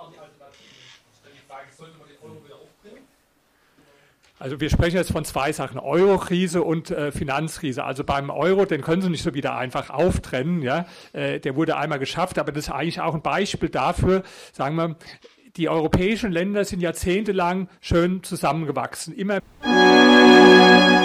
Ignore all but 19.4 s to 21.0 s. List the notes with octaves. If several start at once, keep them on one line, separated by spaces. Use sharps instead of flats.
F#3 B3 D4 G#5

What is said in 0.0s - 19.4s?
waren die Alternativen? Die Frage, sollte man den Euro wieder aufbringen? Also wir sprechen jetzt von zwei Sachen, Euro-Krise und äh, Finanzkrise. Also beim Euro, den können Sie nicht so wieder einfach auftrennen. Ja? Äh, der wurde einmal geschafft, aber das ist eigentlich auch ein Beispiel dafür, sagen wir, die europäischen Länder sind jahrzehntelang schön zusammengewachsen, immer